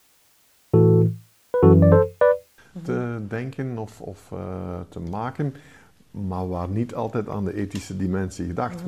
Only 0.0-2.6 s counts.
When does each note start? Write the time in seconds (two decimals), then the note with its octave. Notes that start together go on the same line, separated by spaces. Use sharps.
0.74 A2 E3 F#4 A4
1.54 B4
1.63 F#2 E3 F#4 A4
1.82 D5
1.92 A4 C5
2.21 B4 D5